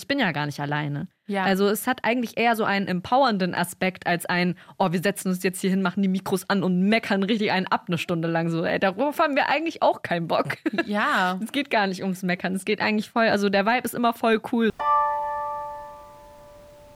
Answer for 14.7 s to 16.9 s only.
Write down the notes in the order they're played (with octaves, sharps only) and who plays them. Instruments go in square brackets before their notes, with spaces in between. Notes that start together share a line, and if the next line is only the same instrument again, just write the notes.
[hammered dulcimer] D5 A5 B5 D6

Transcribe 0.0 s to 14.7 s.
Ich bin ja gar nicht alleine. Ja. Also es hat eigentlich eher so einen empowernden Aspekt als ein, oh, wir setzen uns jetzt hier hin, machen die Mikros an und meckern richtig einen ab eine Stunde lang. So, ey, darauf haben wir eigentlich auch keinen Bock. Ja. Es geht gar nicht ums Meckern. Es geht eigentlich voll, also der Vibe ist immer voll cool.